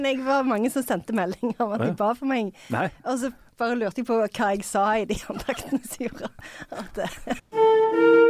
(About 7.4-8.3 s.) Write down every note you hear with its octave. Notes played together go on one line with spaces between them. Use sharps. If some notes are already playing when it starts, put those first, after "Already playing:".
A4
E4 A#4